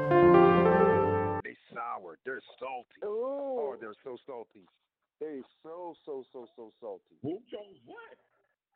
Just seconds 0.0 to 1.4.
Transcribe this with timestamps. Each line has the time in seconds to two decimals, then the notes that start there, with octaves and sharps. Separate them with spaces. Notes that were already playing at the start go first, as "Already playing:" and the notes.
Already playing: D3 C5
0.11 F4
0.22 F2
0.34 G4
0.57 G3 C5
0.65 A4
0.72 G4
0.80 A4
0.93 G2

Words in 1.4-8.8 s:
They sour. They're salty. Ooh. Oh, they're so salty. They so so so so salty. Who chose what?